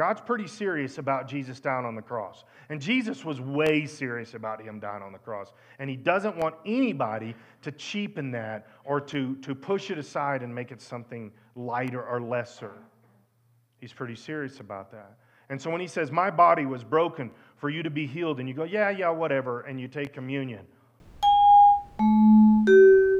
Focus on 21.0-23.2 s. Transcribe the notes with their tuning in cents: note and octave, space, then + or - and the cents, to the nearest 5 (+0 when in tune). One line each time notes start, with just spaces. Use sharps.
G#5 -30
A3 -40
G4 -35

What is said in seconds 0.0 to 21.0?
God's pretty serious about Jesus dying on the cross. And Jesus was way serious about him dying on the cross. And he doesn't want anybody to cheapen that or to, to push it aside and make it something lighter or lesser. He's pretty serious about that. And so when he says, My body was broken for you to be healed, and you go, Yeah, yeah, whatever, and you take communion,